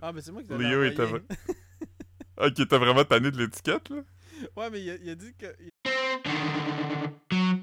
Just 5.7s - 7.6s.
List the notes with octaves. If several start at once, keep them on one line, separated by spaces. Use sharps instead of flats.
C4
D3 D#3
F#3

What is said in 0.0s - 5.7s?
Ah, mais c'est moi qui Léo était. Ah, qui était vraiment tanné de l'étiquette, là? Ouais, mais il a, il a dit que